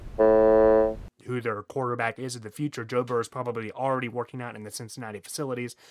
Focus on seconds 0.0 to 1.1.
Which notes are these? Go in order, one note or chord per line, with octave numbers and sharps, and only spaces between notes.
A2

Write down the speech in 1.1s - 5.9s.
who their quarterback is in the future. Joe Burrow is probably already working out in the Cincinnati facilities.